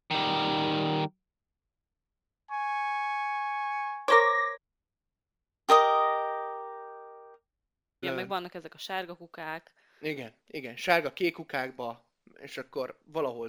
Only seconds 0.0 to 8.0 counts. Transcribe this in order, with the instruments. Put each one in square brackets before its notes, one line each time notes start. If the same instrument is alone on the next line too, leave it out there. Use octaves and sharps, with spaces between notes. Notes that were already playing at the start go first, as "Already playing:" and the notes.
[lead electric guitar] D#3 G3
[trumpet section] G#5 C#6
[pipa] A#4 C5 C#5 [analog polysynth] D6 A#6
[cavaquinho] G4 A#4 D#5 D#6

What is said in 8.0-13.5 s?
Igen, meg vannak ezek a sárga kukák, Igen, igen, sárga kék kukákba, és akkor valahol